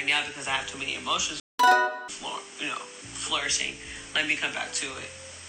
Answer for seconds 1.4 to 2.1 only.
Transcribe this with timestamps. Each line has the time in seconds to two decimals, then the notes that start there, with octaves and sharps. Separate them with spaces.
1.59 B5
1.63 F#5
1.67 F#4
1.71 D#5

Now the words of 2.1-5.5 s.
floor, you know, flourishing. Let me come back to it